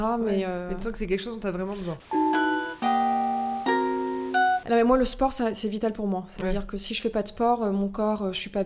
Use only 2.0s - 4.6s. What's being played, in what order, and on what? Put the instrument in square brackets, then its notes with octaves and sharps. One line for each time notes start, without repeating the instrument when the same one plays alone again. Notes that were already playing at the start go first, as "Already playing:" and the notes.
[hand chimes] D#4 F#4 A5
[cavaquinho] E4 B4
[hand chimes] A#3 F#5 G5 [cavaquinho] G4 D#5
[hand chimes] C4 F#4 [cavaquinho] A#4 A#5
[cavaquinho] F#5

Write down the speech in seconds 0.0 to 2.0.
Mais, euh, Mais tu sens que c'est quelque chose dont tu as vraiment besoin.